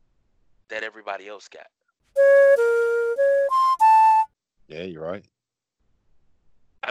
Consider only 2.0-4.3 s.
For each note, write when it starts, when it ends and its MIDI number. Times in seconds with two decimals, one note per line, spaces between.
2.17 2.55 73
2.57 3.15 70
3.17 3.50 73
3.50 3.73 84
3.80 4.20 81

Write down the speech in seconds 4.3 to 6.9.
Yeah, you're right. I